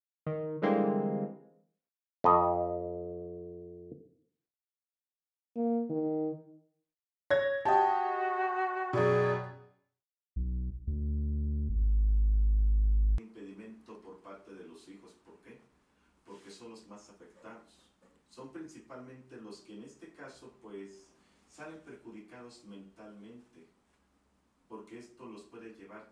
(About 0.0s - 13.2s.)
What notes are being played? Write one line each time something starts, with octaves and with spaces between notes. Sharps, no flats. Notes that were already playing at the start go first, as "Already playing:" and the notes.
D#3
D3 E3 G3 G#3 A#3 C4
F2 D#5
A#3
D#3
C#5 G#6 A#6
F#4 G4 D#5 G5 A5
F#2 B2 G#4 D5 E6
B1
D2
G#1